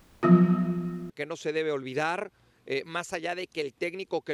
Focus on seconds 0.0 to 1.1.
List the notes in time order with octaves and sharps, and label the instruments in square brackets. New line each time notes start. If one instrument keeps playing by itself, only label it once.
[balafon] F3 F#3 B3 F4